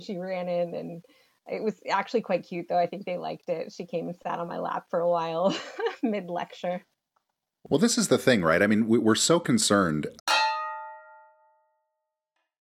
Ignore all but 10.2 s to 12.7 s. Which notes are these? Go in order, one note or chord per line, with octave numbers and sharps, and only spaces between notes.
D#5 A5 D#6 F6